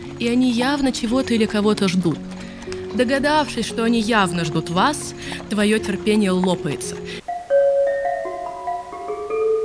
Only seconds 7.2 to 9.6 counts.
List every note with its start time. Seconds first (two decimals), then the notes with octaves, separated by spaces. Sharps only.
7.28 F5
7.50 C#5
7.87 E5
8.05 F5
8.25 F#4
8.46 B5
8.67 F5
8.93 G4
9.08 G#4
9.30 A4
9.42 A4